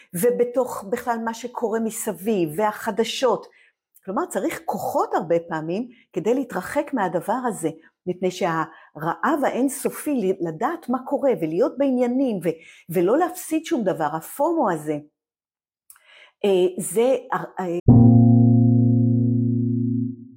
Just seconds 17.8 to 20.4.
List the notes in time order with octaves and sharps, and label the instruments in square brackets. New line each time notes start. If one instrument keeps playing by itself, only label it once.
[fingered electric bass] A#2 A#3 C4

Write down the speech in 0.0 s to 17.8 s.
ובתוך בכלל מה שקורה מסביב והחדשות. כלומר צריך כוחות הרבה פעמים כדי להתרחק מהדבר הזה, מפני שהרעב האינסופי לדעת מה קורה ולהיות בעניינים ו- ולא להפסיד שום דבר, הפומו הזה, אה, זה אה,